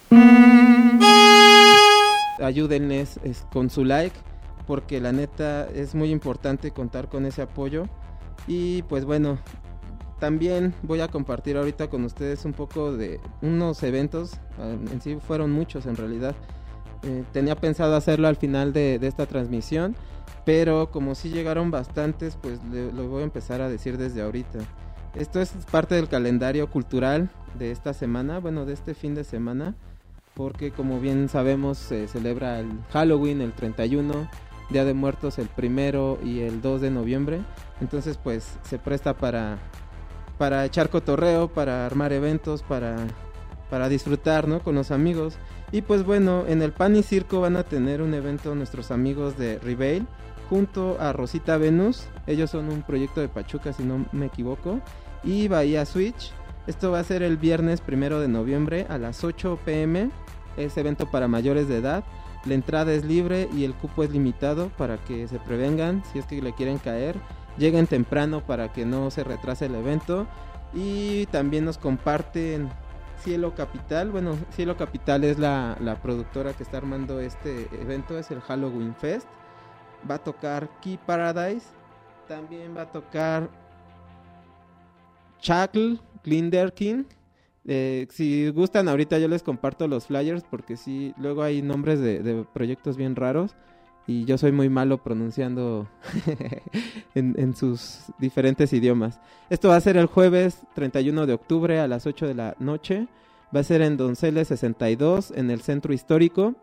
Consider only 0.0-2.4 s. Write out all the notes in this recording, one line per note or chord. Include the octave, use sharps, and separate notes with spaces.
A#3 B3
G#4 G#5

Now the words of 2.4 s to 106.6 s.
ayúdenles con su like, porque la neta es muy importante contar con ese apoyo. Y pues bueno, también voy a compartir ahorita con ustedes un poco de unos eventos, en sí fueron muchos en realidad. Eh, tenía pensado hacerlo al final de, esta transmisión, pero como si llegaron bastantes, pues le, lo voy a empezar a decir desde ahorita. Esto es parte del calendario cultural de esta semana, bueno, de este fin de semana porque como bien sabemos se celebra el Halloween el 31, Día de Muertos el primero y el 2 de noviembre, entonces pues se presta para para echar cotorreo, para armar eventos, para para disfrutar, ¿no? con los amigos. Y pues bueno, en el Pan y Circo van a tener un evento nuestros amigos de Reveil junto a Rosita Venus. Ellos son un proyecto de Pachuca si no me equivoco y Bahía Switch. Esto va a ser el viernes primero de noviembre a las 8 pm es evento para mayores de edad. La entrada es libre y el cupo es limitado para que se prevengan si es que le quieren caer. Lleguen temprano para que no se retrase el evento. Y también nos comparten Cielo Capital. Bueno, Cielo Capital es la, la productora que está armando este evento. Es el Halloween Fest. Va a tocar Key Paradise. También va a tocar Chuckle Glinderkin eh, si gustan, ahorita yo les comparto los flyers porque sí, luego hay nombres de, de proyectos bien raros y yo soy muy malo pronunciando en, en, sus diferentes idiomas. Esto va a ser el jueves 31 de octubre a las 8 de la noche. Va a ser en Donceles 62, en el centro histórico,